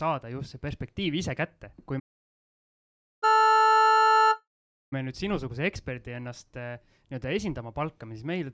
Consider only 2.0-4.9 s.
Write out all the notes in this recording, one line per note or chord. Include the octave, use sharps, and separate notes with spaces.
A4 F6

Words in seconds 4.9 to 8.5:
me nüüd sinusuguse eksperdi ennast eh, nii-öelda esindama palkame, siis meile